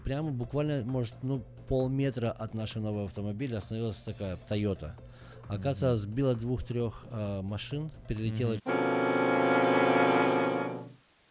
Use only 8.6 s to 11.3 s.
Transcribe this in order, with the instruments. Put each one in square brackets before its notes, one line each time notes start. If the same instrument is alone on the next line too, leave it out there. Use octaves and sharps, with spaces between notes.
[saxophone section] B2 D3 F3 A#3 C4 C#4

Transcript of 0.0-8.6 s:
Прямо буквально, может, ну, полметра от нашего нового автомобиля остановилась такая Toyota. Оказывается, сбила двух-трех э, машин, перелетела mm-hmm.